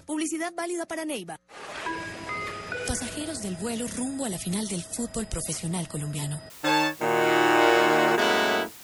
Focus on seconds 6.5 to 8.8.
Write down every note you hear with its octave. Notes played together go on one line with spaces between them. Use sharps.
D#3 C#5 A5
A#2 D#3 F#4
F#2 A2 G#3 A#3 B3 E4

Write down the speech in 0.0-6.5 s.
Publicidad válida para Neiva. Pasajeros del vuelo rumbo a la final del fútbol profesional colombiano.